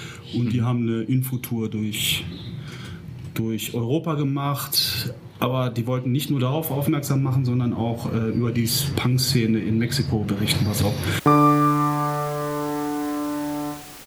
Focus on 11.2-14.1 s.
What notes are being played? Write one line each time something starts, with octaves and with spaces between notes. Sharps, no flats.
D3 D6